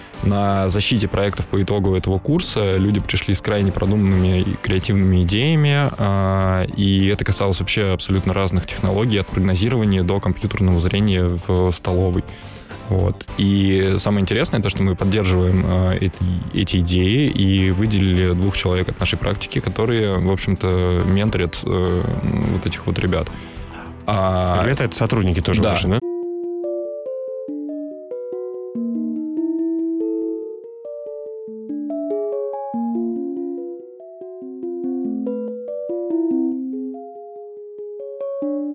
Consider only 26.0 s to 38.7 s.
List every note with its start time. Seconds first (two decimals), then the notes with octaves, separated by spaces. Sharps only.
26.02 F4
26.23 F4
26.44 F4
26.64 D5
26.85 A4
27.06 C5
27.28 A4
27.48 D4
27.69 D#5
27.91 F#4
28.11 B4
28.32 F#4
28.54 B4
28.75 A#3
28.95 D#4
29.16 D#4
29.37 E4
29.59 E4
29.79 E4
30.00 A4
30.21 F#4
30.42 A#4
30.64 A#4
30.85 D5
31.06 A4
31.26 A4
31.48 A3
31.69 D4
31.90 E5
32.10 G#4
32.32 C#5
32.53 G#5
32.74 A#3
32.95 F4
33.16 C#4
33.37 F4
33.58 B4
33.80 F#4
34.00 E5
34.21 F#4
34.42 C4
34.63 F4
34.84 C4
35.05 A3
35.27 B4
35.48 B4
35.68 D5
35.89 F4
36.10 E4
36.31 C4
36.52 C4
36.73 G#4
36.94 F5
37.15 G#4
37.36 G#4
37.57 G#4
37.78 G#4
38.00 C#5
38.21 C#5
38.42 D4